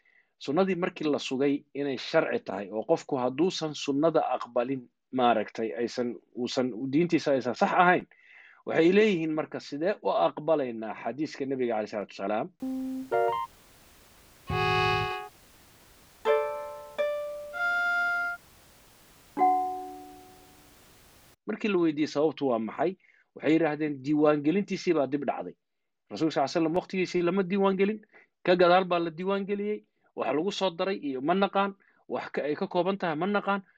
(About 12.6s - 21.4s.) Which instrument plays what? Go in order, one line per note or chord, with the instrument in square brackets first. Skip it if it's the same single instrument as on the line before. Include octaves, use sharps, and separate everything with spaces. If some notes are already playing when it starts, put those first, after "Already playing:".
[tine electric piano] C4
F#4 A#4 D5 F5
A#5 C6
[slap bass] D#1 G#1 [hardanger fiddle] F#4 G#4
[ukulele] A4 C5 D5
D5
[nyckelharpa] F5
[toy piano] D4 F#4 F#5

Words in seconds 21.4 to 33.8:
Markii la weydiiyey sababtu waa maxay? Waxay yidhaahdeen diiwaangelintiisii baa dib dhacday. Rasulka sal slam waqtigiisii lama diiwaangelin ka gadaal baa la diiwaangeliyey wax lagu soo daray iyo ma naqaan wax ay ka kooban tahay ma naqaan